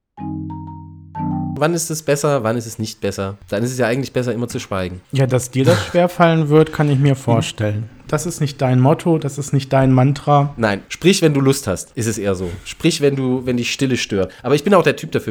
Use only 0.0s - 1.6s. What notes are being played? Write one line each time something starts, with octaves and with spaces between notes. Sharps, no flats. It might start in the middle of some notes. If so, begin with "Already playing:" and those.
F#2 D#3 G3 C4 D#4 G#5
A#5
A#5
F#2 D#3 F#3 B3 D4 A5
G5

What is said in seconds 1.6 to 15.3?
Wann ist es besser, wann ist es nicht besser? Dann ist es ja eigentlich besser, immer zu schweigen. Ja, dass dir das schwerfallen wird, kann ich mir vorstellen. Das ist nicht dein Motto, das ist nicht dein Mantra. Nein, sprich, wenn du Lust hast, ist es eher so. Sprich, wenn du, wenn dich Stille stört. Aber ich bin auch der Typ dafür.